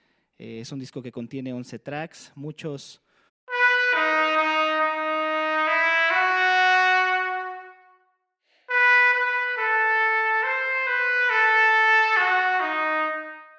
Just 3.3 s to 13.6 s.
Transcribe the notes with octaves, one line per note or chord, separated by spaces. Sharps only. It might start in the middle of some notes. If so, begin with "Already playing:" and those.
B4
D#4
D#4
D#4
E4
F#4
B4
B4
A4
C5
B4
A4
F#4
D#4